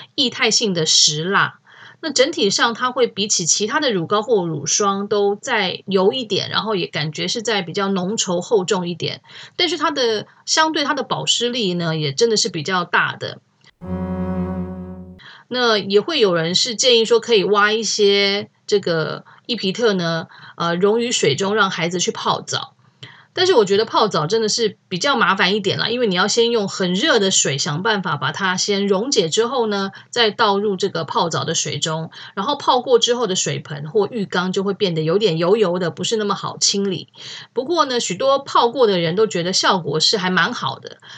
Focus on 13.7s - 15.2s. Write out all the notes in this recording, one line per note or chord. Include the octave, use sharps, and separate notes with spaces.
F2 F#3